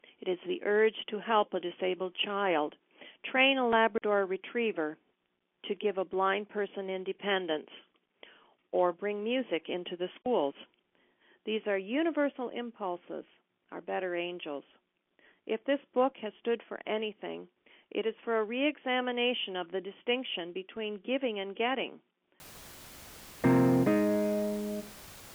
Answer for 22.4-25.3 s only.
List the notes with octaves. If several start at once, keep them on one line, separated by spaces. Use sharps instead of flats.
C3 F3 A#3 C4
G#3 D#4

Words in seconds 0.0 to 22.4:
It is the urge to help a disabled child, train a Labrador retriever, to give a blind person independence, or bring music into the schools. These are universal impulses, our better angels. If this book has stood for anything, it is for a re examination of the distinction between giving and getting.